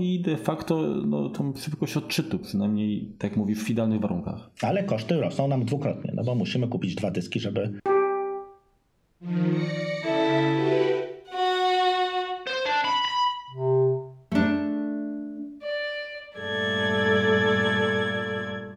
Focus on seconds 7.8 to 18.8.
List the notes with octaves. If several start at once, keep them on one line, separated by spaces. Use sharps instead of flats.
G4
D#3 F3
D5 A#6 C#7
C#3 E4 A4 E5 B6
F#4 G4 B4
F#4 F#5
C5
D4
B5
B5
C3
A3 D4
D5
G2 A#2 A3 A4 D5 G#6